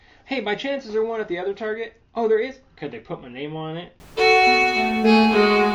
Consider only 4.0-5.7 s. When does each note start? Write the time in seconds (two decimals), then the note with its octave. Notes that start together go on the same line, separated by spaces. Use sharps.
4.17 F#4 A4
4.46 B3
4.76 A3
5.03 A3 G#4
5.32 G#3 F#4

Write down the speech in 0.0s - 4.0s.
hey, by chance is there one at the other Target? Oh, there is. Could they put my name on it?